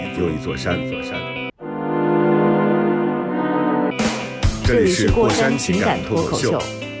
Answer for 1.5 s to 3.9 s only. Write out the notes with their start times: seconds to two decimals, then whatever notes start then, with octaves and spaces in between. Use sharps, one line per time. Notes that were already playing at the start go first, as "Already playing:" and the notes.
1.62 D#3 G#3 B3 D4 F4
3.31 D3 F#3 B3 D#4